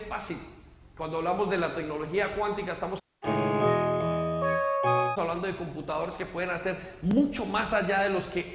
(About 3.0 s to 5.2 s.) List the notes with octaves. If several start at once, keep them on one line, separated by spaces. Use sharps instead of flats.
C#2 A2 D#3 G#3
E2 B2 D#5
E2
C#5 D#5
B2 G#5 D#6